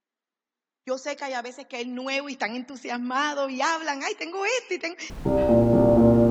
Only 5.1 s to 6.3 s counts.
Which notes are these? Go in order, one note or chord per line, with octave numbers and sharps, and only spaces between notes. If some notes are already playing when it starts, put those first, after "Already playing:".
C2
A#2
C2
A#2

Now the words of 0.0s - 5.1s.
Yo sé que hay a veces que es nuevo y están entusiasmados y hablan, ay, tengo esto y, tengo,